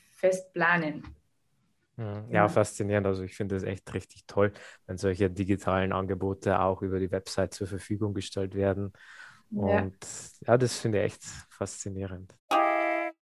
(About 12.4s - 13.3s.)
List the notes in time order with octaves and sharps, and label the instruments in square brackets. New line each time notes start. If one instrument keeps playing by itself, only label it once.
[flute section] E4 D#5 F5 [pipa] G4 G#4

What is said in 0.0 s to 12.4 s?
fest planen. Ja, ja, faszinierend. Also ich finde es echt richtig toll, wenn solche digitalen Angebote auch über die Website zur Verfügung gestellt werden. Und ja, ja das finde ich echt faszinierend.